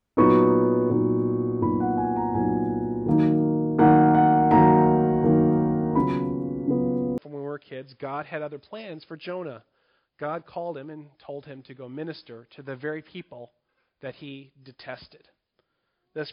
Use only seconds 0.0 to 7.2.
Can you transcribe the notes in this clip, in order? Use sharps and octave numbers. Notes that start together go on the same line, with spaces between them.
A#2 F#3 B3 D#4 C#6
A#2 F#3 B3 D#4
A#2 F#3 B3 D#4 B5
F#5
G#5
A#5
A#2 F#3 B3 D#4 G#5
D#3 F#3 A#3 D#4
D#3 F#3 A#3 D#4 F#5
F#5
D#3 F#3 A#3 D#4 A#5
D#3 F#3 A#3 D#4
C#3 F#3 B3 F4 B5
C#3 F#3 B3 F4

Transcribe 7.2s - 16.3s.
from when we were kids. God had other plans for Jonah. God called him and told him to go minister to the very people that he detested. this